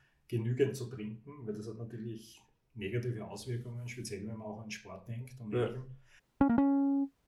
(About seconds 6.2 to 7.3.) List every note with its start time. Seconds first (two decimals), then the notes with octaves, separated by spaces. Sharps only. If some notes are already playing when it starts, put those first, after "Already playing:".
6.41 C#4
6.49 A#3
6.58 C#4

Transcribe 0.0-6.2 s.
genügend zu trinken, weil das hat natürlich negative Auswirkungen, speziell wenn man auch an Sport denkt und ja.